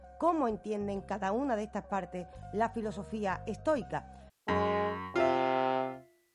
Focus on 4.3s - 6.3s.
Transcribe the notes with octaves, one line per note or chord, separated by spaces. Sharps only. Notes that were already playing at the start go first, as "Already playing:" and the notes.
F#2 G#3
C3 F4 E5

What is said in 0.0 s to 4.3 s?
¿cómo entienden cada una de estas partes la filosofía estoica?